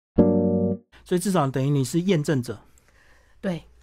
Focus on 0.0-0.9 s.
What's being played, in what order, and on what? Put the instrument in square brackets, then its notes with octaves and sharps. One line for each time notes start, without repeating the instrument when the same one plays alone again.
[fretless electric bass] G2 F#3 A#3 D4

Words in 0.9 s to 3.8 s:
所以至少等于你是验证者。对，